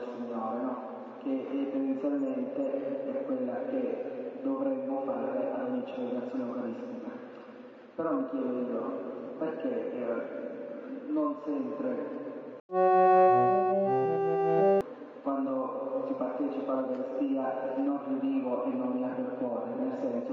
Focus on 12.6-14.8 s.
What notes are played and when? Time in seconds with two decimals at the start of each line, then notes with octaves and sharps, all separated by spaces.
12.72 F#3 F#4
12.91 F#3
13.09 F#3
13.28 B2
13.46 G3
13.64 G3
13.83 C3 G4
14.01 E3
14.20 E3
14.38 E3
14.56 G3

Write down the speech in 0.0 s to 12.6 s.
Signore, no? che tendenzialmente è quella che dovremmo fare alla mia celebrazione eucaristica. Però mi chiedo perché eh, non sempre